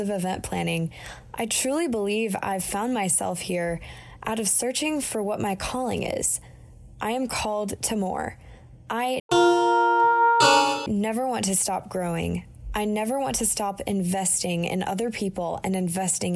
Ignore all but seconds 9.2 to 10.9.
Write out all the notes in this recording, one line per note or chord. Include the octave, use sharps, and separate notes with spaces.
F4 A#4
C#4 D4 A4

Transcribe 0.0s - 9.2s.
of event planning, I truly believe I've found myself here out of searching for what my calling is. I am called to more. I